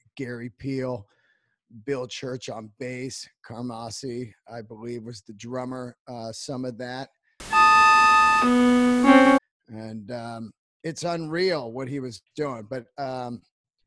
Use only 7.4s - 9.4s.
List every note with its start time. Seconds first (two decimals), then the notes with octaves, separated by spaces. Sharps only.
7.52 A5 D#6
8.44 B3
9.03 C4 C#4